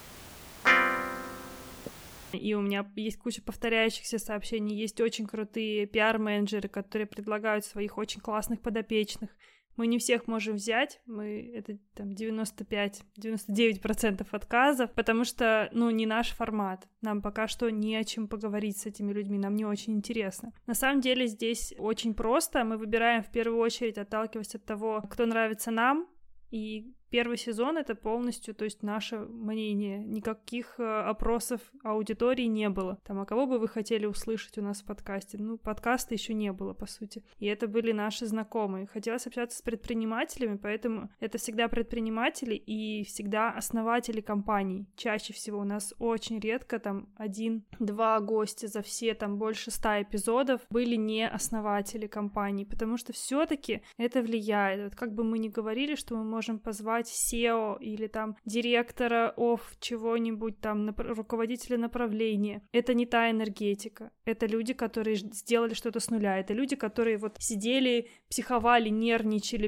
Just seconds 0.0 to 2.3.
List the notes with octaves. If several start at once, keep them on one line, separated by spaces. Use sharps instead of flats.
G3 B3 C4 F4 G4 D5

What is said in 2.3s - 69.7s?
и у меня есть куча повторяющихся сообщений, есть очень крутые пиар-менеджеры, которые предлагают своих очень классных подопечных. Мы не всех можем взять, мы это там 95-99% отказов, потому что, ну, не наш формат. Нам пока что не о чем поговорить с этими людьми, нам не очень интересно. На самом деле здесь очень просто, мы выбираем в первую очередь, отталкиваясь от того, кто нравится нам, и Первый сезон это полностью, то есть наше мнение. Никаких э, опросов аудитории не было. Там, а кого бы вы хотели услышать у нас в подкасте? Ну, подкаста еще не было, по сути. И это были наши знакомые. Хотелось общаться с предпринимателями, поэтому это всегда предприниматели и всегда основатели компаний. Чаще всего у нас очень редко там один-два гостя за все там больше ста эпизодов были не основатели компаний, потому что все-таки это влияет. Вот как бы мы ни говорили, что мы можем позвать назвать SEO или там директора оф чего-нибудь там, нап- руководителя направления. Это не та энергетика. Это люди, которые сделали что-то с нуля. Это люди, которые вот сидели, психовали, нервничали,